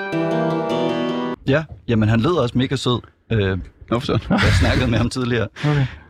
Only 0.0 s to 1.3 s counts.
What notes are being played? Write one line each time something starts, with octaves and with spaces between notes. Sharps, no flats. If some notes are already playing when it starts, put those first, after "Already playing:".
Already playing: G3 G5
E3
A#3
E3
B2 D5
B2
G3